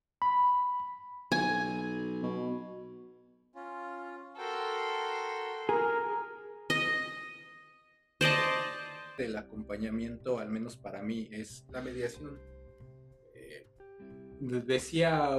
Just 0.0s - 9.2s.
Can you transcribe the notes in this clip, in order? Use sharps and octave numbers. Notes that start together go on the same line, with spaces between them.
B5
B1 G#5
B2
C#4 F4
F#4 A4 A#4 G5 C6
G#4 A#4
D#5
C5 D5 D#5 A5